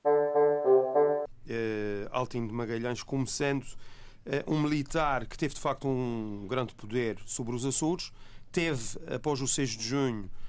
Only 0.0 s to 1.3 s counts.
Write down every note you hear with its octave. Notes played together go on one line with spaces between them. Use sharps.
D3
D3
C3
D3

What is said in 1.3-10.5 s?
eh, Altino de Magalhães, como sendo um militar que teve, de facto, um grande poder sobre os Açores, teve, após o 6 de junho,